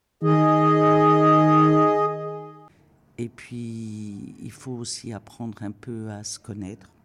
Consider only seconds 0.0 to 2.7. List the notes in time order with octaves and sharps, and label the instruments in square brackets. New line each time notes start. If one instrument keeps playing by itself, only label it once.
[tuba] D#3 [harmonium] G#4 D#5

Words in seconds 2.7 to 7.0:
Et puis, il faut aussi apprendre un peu à se connaître.